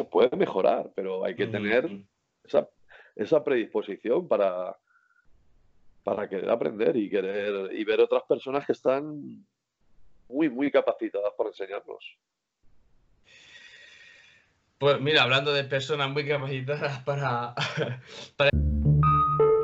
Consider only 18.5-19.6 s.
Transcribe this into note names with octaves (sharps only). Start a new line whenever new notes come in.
D2
D3
D#6
A4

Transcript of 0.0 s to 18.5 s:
puede mejorar, pero hay que tener esa, predisposición para, para querer aprender y querer y ver otras personas que están muy, muy capacitadas para enseñarnos. Pues mira, hablando de personas muy capacitadas para, para